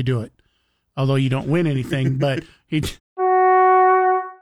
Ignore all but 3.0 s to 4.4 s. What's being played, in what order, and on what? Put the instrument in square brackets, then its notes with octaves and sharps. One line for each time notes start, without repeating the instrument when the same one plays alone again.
[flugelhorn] F#4